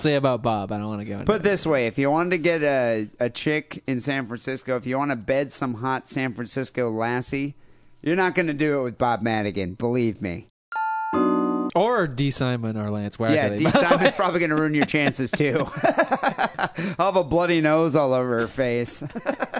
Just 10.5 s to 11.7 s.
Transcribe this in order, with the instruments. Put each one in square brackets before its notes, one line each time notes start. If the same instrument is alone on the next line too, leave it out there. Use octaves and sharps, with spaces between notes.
[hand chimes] A5 F6
[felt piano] F#3 B3 D4 [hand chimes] D#4 C6 D#6